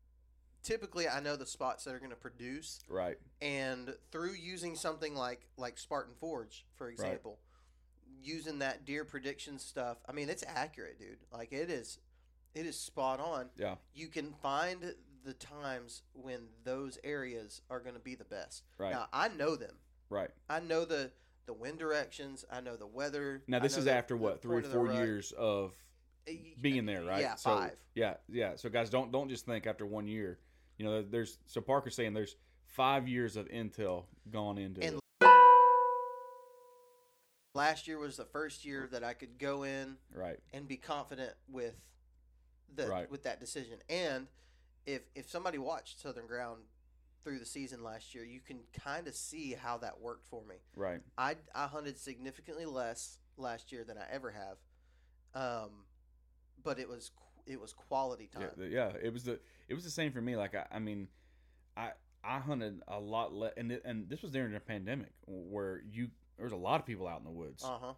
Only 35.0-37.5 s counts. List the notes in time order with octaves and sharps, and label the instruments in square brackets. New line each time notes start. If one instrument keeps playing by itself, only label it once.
[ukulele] B4 C5 A5 B5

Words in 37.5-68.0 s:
last year was the first year that I could go in right, and be confident with the Right. with that decision. And if if somebody watched Southern Ground through the season last year, you can kind of see how that worked for me. right, I I hunted significantly less last year than I ever have, um, but it was it was quality time. the- yeah. It was the it was the same for me. Like I, I mean, I I hunted a lot less, and and this was during the pandemic where you there was a lot of people out in the woods, Uh-huh.